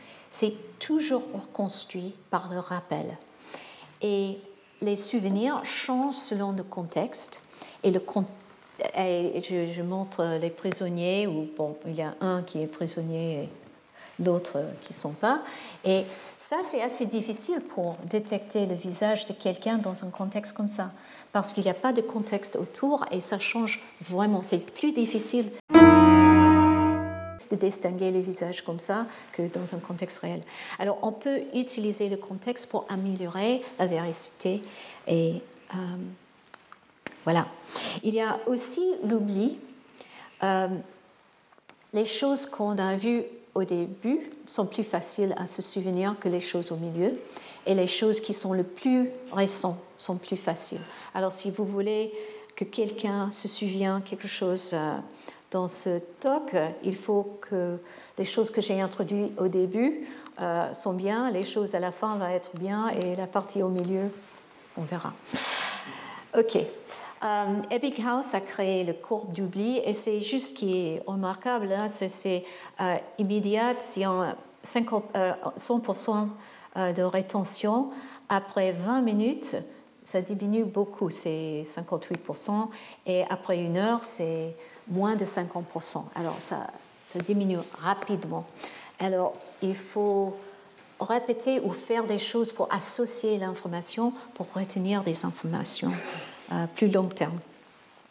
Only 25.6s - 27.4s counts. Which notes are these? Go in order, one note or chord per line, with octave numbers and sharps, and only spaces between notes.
F#2 D#4 E4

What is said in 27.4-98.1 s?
de distinguer les visages comme ça que dans un contexte réel alors on peut utiliser le contexte pour améliorer la véracité et euh, voilà. Il y a aussi l'oubli. Euh, les choses qu'on a vues au début sont plus faciles à se souvenir que les choses au milieu. Et les choses qui sont le plus récentes sont plus faciles. Alors si vous voulez que quelqu'un se souvienne quelque chose euh, dans ce talk, il faut que les choses que j'ai introduites au début euh, sont bien, les choses à la fin vont être bien et la partie au milieu, on verra. Ok. Euh, Epic House a créé le courbe d'oubli et c'est juste qui est remarquable, hein, c'est euh, immédiat, si on 100% euh, de rétention, après 20 minutes, ça diminue beaucoup, c'est 58%, et après une heure, c'est moins de 50%. Alors ça, diminue rapidement. Alors il faut répéter ou faire des choses pour associer l'information, pour retenir des informations plus long terme.